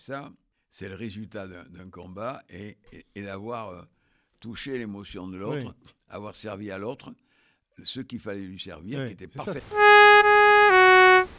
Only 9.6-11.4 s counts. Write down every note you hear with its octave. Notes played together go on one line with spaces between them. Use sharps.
G#4
G#4
F#4